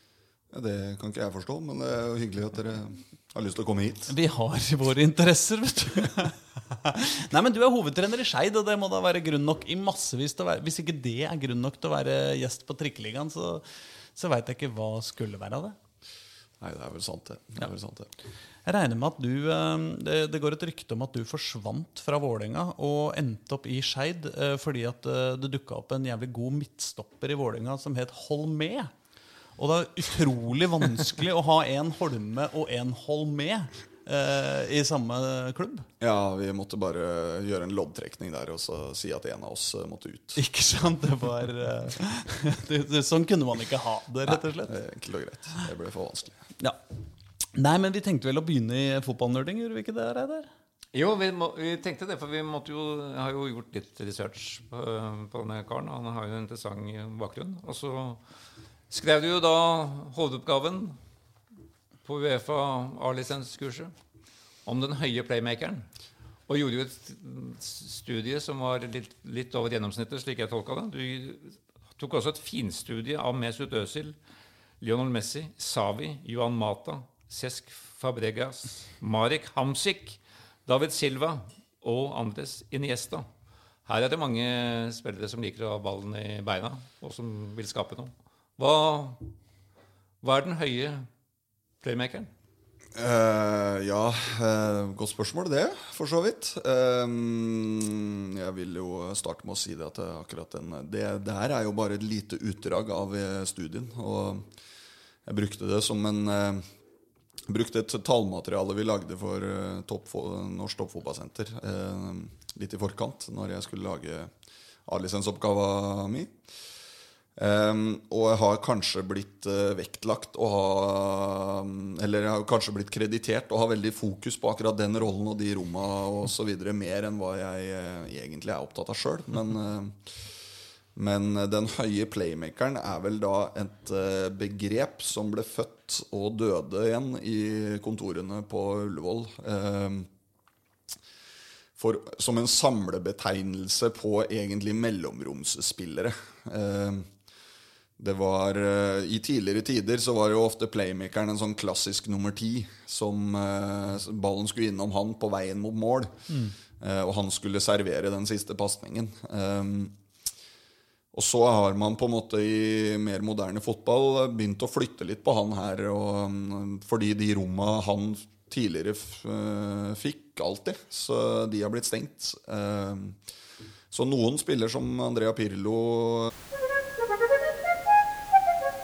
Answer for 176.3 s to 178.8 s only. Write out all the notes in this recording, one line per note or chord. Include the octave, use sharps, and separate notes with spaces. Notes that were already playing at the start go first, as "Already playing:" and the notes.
C#5
C5
C#5
A#4
G#4
A#4
C#5
D#5
F5
G#5
G5
F5
C#5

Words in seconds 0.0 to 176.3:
Ja, det kan ikke jeg forstå, men det er jo hyggelig at dere har lyst til å komme hit. Vi har våre interesser, vet du. Nei, men Du er hovedtrener i Skeid, og det må da være grunn nok i massevis til å være Hvis ikke det er grunn nok til å være gjest på Trikkeligaen, så, så veit jeg ikke hva skulle være av det. Nei, det er vel sant, det. det, er vel sant det. Jeg regner med at du eh, det, det går et rykte om at du forsvant fra Vålerenga og endte opp i Skeid eh, fordi at eh, det dukka opp en jævlig god midtstopper i Vålerenga som het Holmé. Og det er utrolig vanskelig å ha en Holme og en Holmé eh, i samme klubb. Ja, vi måtte bare gjøre en loddtrekning der og så si at en av oss eh, måtte ut. Ikke sant? Det var eh, det, det, Sånn kunne man ikke ha det, rett og slett. Det er Enkelt og greit. Det ble for vanskelig. Ja. Nei, men vi tenkte vel å begynne i fotballnerding, gjorde vi ikke det, Reidar? Jo, vi, må, vi tenkte det, for vi måtte jo, har jo gjort litt research på, på denne karen. Han har jo en interessant bakgrunn. Og så skrev du jo da hovedoppgaven på Uefa A-lisenskurset om den høye playmakeren. Og gjorde jo et studie som var litt, litt over gjennomsnittet, slik jeg tolka det. Du tok også et finstudie av Mesut Özil, Lionel Messi, Savi, Johan Mata, Cesc Fabregas, Marek Hamsik, David Silva og Andres Iniesta. Her er det mange spillere som liker å ha ballen i beina, og som vil skape noe. Hva, hva er den høye playmakeren? Uh, ja, uh, godt spørsmål, det, for så vidt. Uh, jeg vil jo starte med å si det at akkurat den Det, det her er jo bare et lite utdrag av studien. Og jeg brukte det som en brukte et tallmateriale vi lagde for topp, Norsk Toppfotballsenter litt i forkant, når jeg skulle lage A-lisensoppgava mi. Um, og jeg har kanskje blitt uh, vektlagt og ha Eller jeg har kanskje blitt kreditert og har veldig fokus på akkurat den rollen og de romma osv. mer enn hva jeg egentlig er opptatt av sjøl. Men men den høye playmakeren er vel da et begrep som ble født og døde igjen i kontorene på Ullevål. For, som en samlebetegnelse på egentlig mellomromsspillere. Det var, I tidligere tider så var jo ofte playmakeren en sånn klassisk nummer ti. Som ballen skulle innom han på veien mot mål. Mm. Og han skulle servere den siste pasningen. Og så har man på en måte i mer moderne fotball begynt å flytte litt på han her. Og, fordi de romma han tidligere fikk alltid, så de har blitt stengt. Så noen spiller som Andrea Pirlo